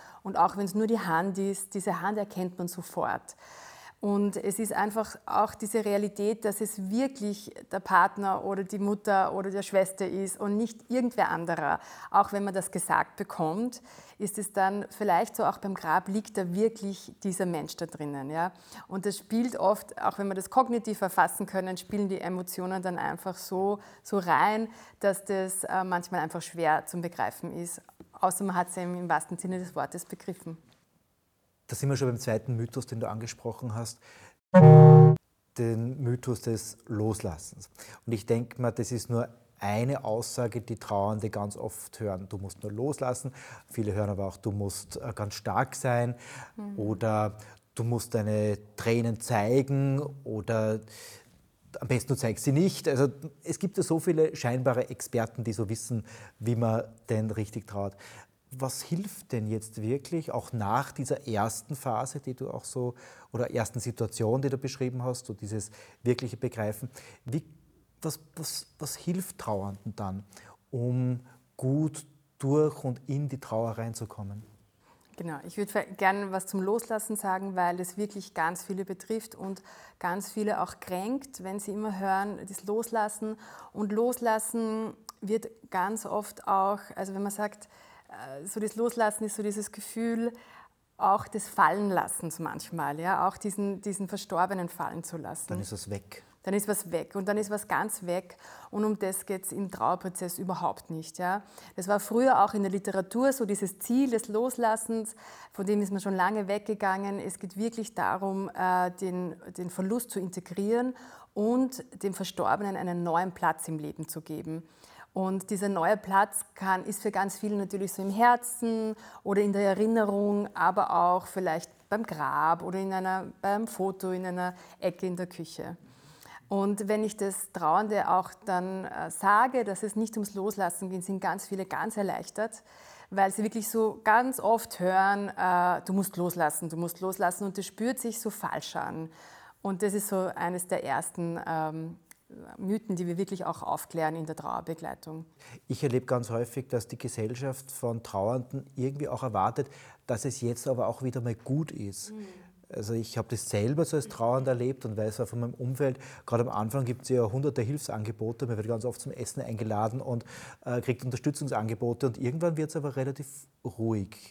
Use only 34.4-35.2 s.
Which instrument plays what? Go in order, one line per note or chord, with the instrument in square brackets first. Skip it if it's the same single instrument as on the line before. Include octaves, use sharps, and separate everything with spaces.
[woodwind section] F#3
B2 D#3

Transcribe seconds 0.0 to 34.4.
Und auch wenn es nur die Hand ist, diese Hand erkennt man sofort. Und es ist einfach auch diese Realität, dass es wirklich der Partner oder die Mutter oder die Schwester ist und nicht irgendwer anderer. Auch wenn man das gesagt bekommt, ist es dann vielleicht so auch beim Grab liegt da wirklich dieser Mensch da drinnen. Ja? Und das spielt oft, auch wenn wir das kognitiv erfassen können, spielen die Emotionen dann einfach so, so rein, dass das äh, manchmal einfach schwer zum Begreifen ist. Außer man hat es im wahrsten Sinne des Wortes begriffen da sind wir schon beim zweiten Mythos, den du angesprochen hast,